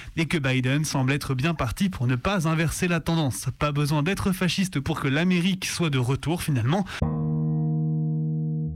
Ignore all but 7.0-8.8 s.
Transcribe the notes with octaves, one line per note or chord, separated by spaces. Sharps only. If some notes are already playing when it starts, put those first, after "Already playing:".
D#2 D#3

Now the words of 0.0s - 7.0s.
et que Biden semble être bien parti pour ne pas inverser la tendance. Pas besoin d'être fasciste pour que l'Amérique soit de retour finalement,